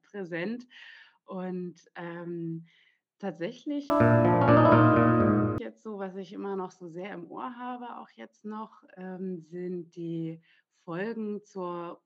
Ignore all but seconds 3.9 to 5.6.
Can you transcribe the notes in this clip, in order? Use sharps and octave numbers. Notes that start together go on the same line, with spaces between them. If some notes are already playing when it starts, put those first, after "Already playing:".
Already playing: D4 E4
A#2
F3
C#4
A#2 D4
D#4
E4
A#2 D#4 F4
A#2
G#2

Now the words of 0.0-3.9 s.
präsent und Tatsächlich